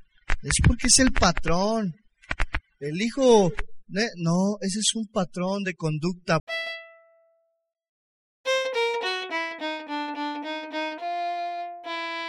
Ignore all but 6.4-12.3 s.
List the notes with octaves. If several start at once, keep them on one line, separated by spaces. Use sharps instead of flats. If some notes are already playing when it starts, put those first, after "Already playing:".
E5
C5
A#4
F#4
E4
D#4
D4
D4
D#4
D#4
F4
E4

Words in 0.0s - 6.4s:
Es porque es el patrón. El hijo, no, ese es un patrón de conducta.